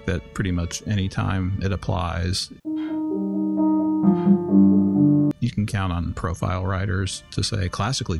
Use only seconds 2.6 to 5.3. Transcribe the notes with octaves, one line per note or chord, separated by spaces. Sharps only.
D#4
D#4
G3
D#4
D#4
D#4
F3
F3
G2
G#3
D3